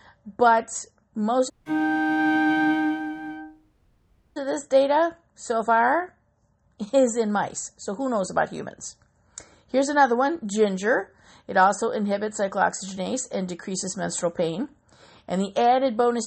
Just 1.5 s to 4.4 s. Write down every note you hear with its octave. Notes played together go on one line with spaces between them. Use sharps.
D#4 G5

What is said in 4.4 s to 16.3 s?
of this data so far is in mice. So, who knows about humans? Here's another one ginger. It also inhibits cyclooxygenase and decreases menstrual pain. And the added bonus